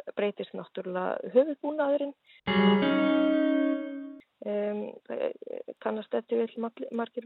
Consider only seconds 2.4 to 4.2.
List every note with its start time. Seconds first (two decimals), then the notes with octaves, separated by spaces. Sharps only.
2.47 F#3 G3 G#4
2.82 C#4 D#4